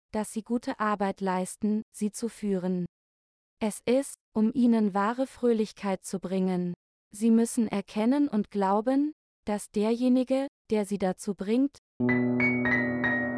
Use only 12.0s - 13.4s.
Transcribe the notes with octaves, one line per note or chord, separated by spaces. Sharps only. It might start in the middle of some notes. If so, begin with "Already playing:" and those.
Already playing: B2
B6
C#7
A#6
B6
A#6